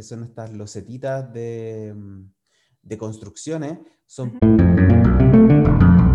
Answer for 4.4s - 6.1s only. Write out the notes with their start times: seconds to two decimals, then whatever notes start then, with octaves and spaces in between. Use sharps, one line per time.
4.42 A2
4.59 F2
4.77 F#2
4.90 A#2
5.04 B1
5.20 C3
5.34 A3
5.50 D3
5.65 E1
5.80 F2
5.99 B1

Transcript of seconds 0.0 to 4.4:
son estas losetitas de, mm, de construcciones son Ujú.